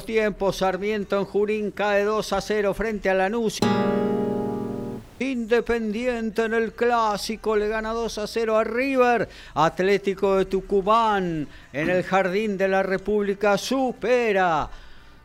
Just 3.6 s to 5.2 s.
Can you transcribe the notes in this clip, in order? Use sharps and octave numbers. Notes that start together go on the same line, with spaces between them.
A#2 C#3 G3 G#3 A#3 G#4